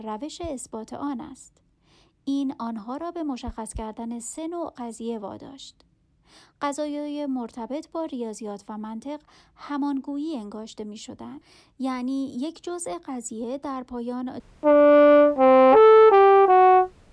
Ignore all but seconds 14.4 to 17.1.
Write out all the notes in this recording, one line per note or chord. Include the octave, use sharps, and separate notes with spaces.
D4
C4
A4
G4
F#4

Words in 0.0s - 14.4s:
روش اثبات آن است. این آنها را به مشخص کردن سه نوع قضیه واداشت. قضایای مرتبط با ریاضیات و منطق همانگویی انگاشته می شدن. یعنی یک جزء قضیه در پایان